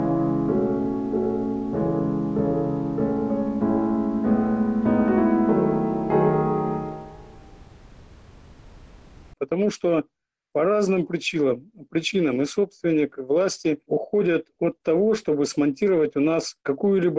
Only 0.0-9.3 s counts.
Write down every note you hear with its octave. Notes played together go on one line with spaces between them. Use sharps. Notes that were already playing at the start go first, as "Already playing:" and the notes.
Already playing: C#3 E3 G#3 E4
B2 A3 C#4
B2 A3 C#4
C#3 E3 G#3 A4
C#3 E3 G#3 A4
A2 G#3 C#4 A4
C#5
A2 G#3 C#4 E4
A2 G#3 B3
A2 G#3 B3 D#4
F#4
E4
D#3 F#3 A3
D#3 F#3 A3 G#4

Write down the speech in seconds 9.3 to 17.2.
Потому что по разным причинам, причинам и собственник, власти уходят от того, чтобы смонтировать у нас какую-либо